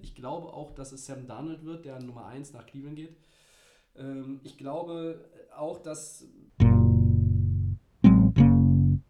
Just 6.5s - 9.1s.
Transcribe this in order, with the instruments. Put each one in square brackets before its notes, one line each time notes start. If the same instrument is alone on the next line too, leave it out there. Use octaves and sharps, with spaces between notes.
[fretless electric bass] F#1 A#2
A1 F#3 G#3 C4
F#1 C#3 A#3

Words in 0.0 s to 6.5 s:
Ich glaube auch, dass es Sam Darnold wird, der Nummer 1 nach Cleveland geht. Ähm, ich glaube auch, dass